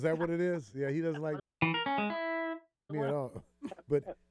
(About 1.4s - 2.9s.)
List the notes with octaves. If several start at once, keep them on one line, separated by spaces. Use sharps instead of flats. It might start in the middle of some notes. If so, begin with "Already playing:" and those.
E3
A#4
C#4
G#3
E4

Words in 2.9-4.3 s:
me at all. But